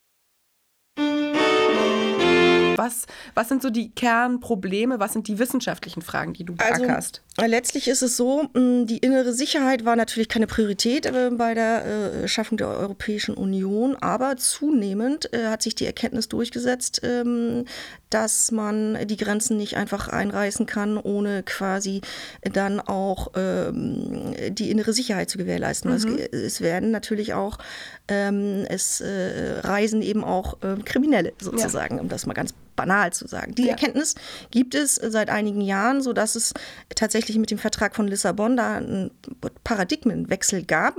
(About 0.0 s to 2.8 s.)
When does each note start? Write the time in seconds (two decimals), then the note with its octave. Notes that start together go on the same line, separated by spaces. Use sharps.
0.97 D4
1.33 D#4 F#4 A4
1.72 A3 G4 C5
2.17 F2 F4 A4